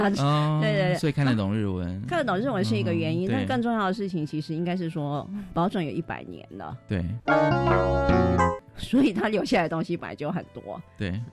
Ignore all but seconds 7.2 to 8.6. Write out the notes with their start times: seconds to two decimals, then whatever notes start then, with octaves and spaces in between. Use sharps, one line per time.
7.28 D3 D#3 D4 D#4 F5 G#5 C#6
7.51 C2 C#4 F4 F6
7.67 F#2 E4
8.09 F2 A#2 F#4
8.38 G#4 C5 B5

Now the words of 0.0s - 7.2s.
哦， 对对对。所以看得懂日文，看得懂日文是一个原因。嗯但更重要的事情，其实应该是说，保准有一百年了，对。